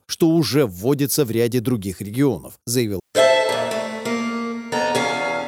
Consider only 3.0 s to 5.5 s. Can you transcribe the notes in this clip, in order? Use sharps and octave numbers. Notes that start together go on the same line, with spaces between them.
A4 C5 C#5 E5 A5
F2 A#2
A3
A#3
F2 B3 A4 A#5
E2 C#4 F5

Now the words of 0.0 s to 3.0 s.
что уже вводится в ряде других регионов, заявил